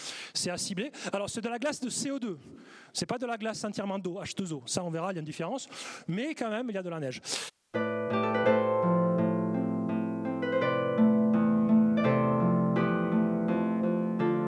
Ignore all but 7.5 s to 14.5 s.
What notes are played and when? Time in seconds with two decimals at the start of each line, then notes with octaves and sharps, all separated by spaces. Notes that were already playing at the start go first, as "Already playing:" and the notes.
7.74 A2 B4 D5
8.10 A2 G4
8.23 A4
8.34 B4
8.46 A2 A4 C5
8.82 F3
9.18 A2
9.54 C4
9.89 A2
10.25 C4
10.42 B4
10.52 C5
10.61 C3 B4 D5
10.98 A3
11.33 E2
11.69 A3
11.97 D5
12.04 C3 A4 C5
12.40 F3
12.76 E2 G4 B4
13.12 A3
13.48 F2
13.83 F2
14.19 D3 F4 A4